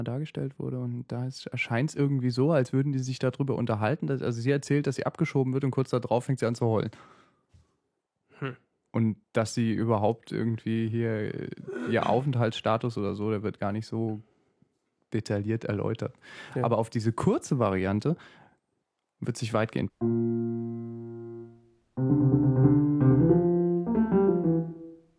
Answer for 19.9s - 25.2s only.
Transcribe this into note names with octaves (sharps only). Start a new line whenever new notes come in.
A#2
C3
D3
C3
D3
C3
C3
D3
C3
D3
E3
F3
A#3
A3
G3
F3
E3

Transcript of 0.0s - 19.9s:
dargestellt wurde. Und da erscheint es irgendwie so, als würden die sich darüber unterhalten. Dass, also sie erzählt, dass sie abgeschoben wird und kurz darauf fängt sie an zu heulen. Und dass sie überhaupt irgendwie hier ihr Aufenthaltsstatus oder so, der wird gar nicht so detailliert erläutert. Ja. Aber auf diese kurze Variante wird sich weitgehend